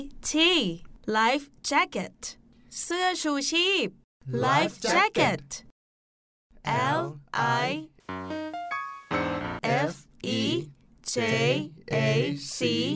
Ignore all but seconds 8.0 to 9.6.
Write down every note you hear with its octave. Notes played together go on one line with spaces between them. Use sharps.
F#2
D#4
F5
C#6 D#6 G#6 C#7
E2 G#2 D4 C5 E6 C#7
A#1 F2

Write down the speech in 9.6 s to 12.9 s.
F E J A C